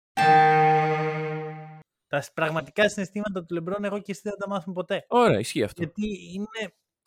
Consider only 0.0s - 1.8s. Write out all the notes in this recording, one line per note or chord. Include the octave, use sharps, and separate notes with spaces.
D#3 G5 A5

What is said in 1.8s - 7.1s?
Τα σ- πραγματικά συναισθήματα του Λεμπρόν εγώ και εσύ δεν τα μάθουμε ποτέ. Ωραία, ισχύει αυτό. Γιατί είναι.